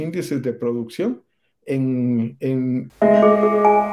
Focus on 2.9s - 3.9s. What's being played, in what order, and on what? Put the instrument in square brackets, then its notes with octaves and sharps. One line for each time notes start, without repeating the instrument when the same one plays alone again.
[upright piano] G#3 [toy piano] E5
[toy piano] G#4
G#4
G#5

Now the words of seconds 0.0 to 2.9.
índices de producción en,